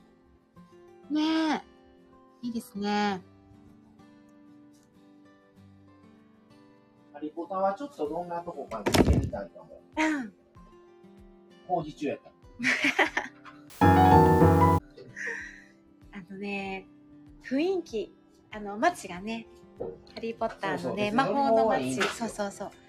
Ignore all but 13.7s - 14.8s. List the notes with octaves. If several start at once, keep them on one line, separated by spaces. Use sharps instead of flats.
F#2 E3 G#5
F#5
G#5
E2 D#3 F#3 A5
A5
F#2 E3
B5